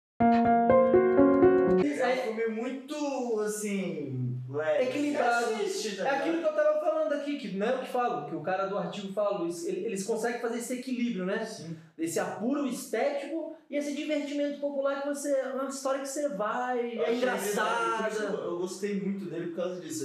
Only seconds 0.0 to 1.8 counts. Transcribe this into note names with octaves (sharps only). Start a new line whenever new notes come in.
A#3
A#3
C5
F#4
C#4
F#4
F#3